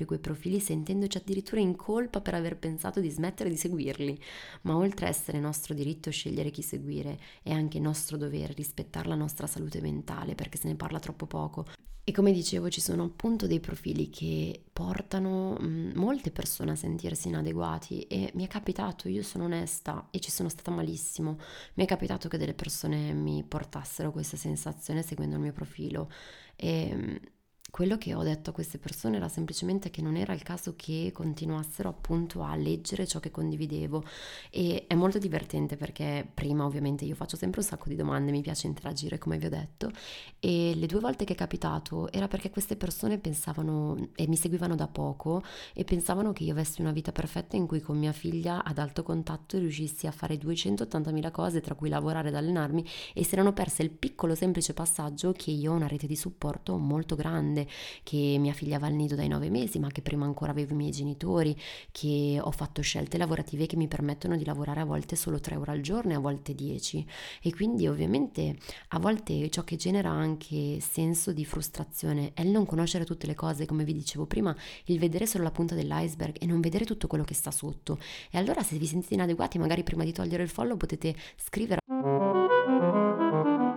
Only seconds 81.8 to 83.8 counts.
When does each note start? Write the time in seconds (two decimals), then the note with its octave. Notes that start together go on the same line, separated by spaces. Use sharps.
81.90 C4
82.02 C#3
82.19 G3
82.33 F#4
82.48 B4
82.67 C4
82.80 F3
82.92 G#3
83.18 E4
83.32 D#3
83.44 D4
83.58 B3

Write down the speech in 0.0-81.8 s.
quei profili sentendoci addirittura in colpa per aver pensato di smettere di seguirli. Ma oltre a essere nostro diritto scegliere chi seguire, è anche nostro dovere rispettare la nostra salute mentale perché se ne parla troppo poco. E come dicevo ci sono appunto dei profili che portano molte persone a sentirsi inadeguati e mi è capitato, io sono onesta e ci sono stata malissimo, mi è capitato che delle persone mi portassero questa sensazione seguendo il mio profilo e quello che ho detto a queste persone era semplicemente che non era il caso che continuassero appunto a leggere ciò che condividevo. E è molto divertente perché prima ovviamente io faccio sempre un sacco di domande, mi piace interagire come vi ho detto e le due volte che è capitato era perché queste persone pensavano e mi seguivano da poco e pensavano che io avessi una vita perfetta in cui con mia figlia ad alto contatto riuscissi a fare 280.000 cose tra cui lavorare ed allenarmi e si erano perse il piccolo semplice passaggio che io ho una rete di supporto molto grande grande, che mia figlia va al nido dai nove mesi, ma che prima ancora avevo i miei genitori, che ho fatto scelte lavorative che mi permettono di lavorare a volte solo tre ore al giorno e a volte dieci. E quindi ovviamente a volte ciò che genera anche senso di frustrazione è il non conoscere tutte le cose, come vi dicevo prima, il vedere solo la punta dell'iceberg e non vedere tutto quello che sta sotto. E allora se vi sentite inadeguati, magari prima di togliere il follow potete scrivere